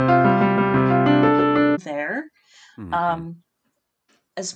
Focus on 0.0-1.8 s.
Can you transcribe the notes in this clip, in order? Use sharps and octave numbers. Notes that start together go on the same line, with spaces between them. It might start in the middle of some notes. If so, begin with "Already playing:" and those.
Already playing: C3 C5
F4
G3
G3
G3
C3
F4
D4
A4
A4
D4